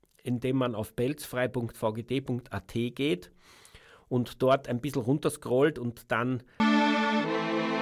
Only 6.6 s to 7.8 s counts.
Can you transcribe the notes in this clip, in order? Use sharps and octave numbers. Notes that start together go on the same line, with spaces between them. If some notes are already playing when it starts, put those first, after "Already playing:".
Already playing: A3 D4 A4
E3 A3 C4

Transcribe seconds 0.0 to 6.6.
indem man auf pelzfrei.vgd.at geht und dort ein bisschen runterscrollt und dann